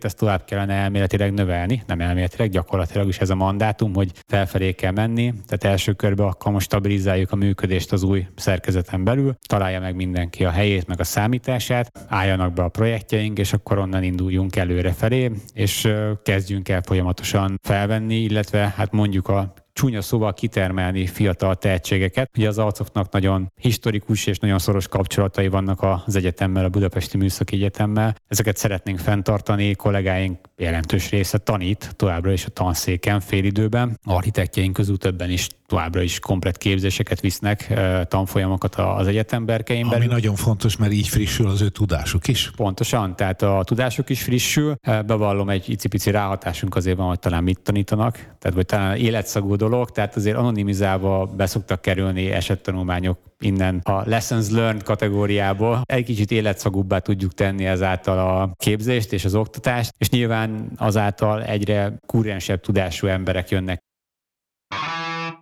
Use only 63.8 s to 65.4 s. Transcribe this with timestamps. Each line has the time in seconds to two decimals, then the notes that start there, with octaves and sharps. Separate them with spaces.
64.72 G2
64.77 D#3
64.82 D3
64.88 E3